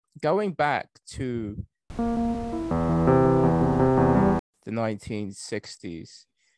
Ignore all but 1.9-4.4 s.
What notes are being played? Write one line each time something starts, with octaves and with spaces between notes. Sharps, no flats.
A#3
A#3
A#3
E4
E2
E3
C3
E3
E2
C3
C3
E2
G3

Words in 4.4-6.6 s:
the 1960s,